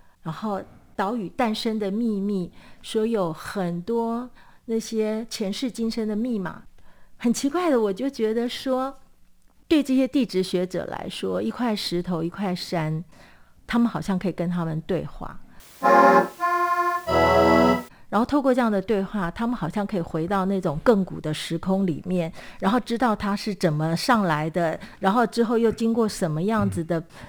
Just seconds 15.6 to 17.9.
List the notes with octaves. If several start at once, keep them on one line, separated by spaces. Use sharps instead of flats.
F3 G3 A#3 C4 C#4 F4
F4
E2 B2 F#3 E5 B5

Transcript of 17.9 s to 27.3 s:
然后透过这样的对话，他们好像可以回到那种亘古的时空里面，然后知道它是怎么上来的，然后之后又经过什么样子的